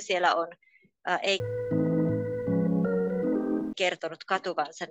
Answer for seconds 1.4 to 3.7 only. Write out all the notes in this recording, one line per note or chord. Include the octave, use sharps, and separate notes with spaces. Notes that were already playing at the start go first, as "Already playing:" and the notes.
Already playing: A2 B4
E3 A3 C4 D#4
A2
F3 G#3 C#4
F#3 A#4
B4
A3 C4 D#4
G4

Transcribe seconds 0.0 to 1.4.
siellä on Ei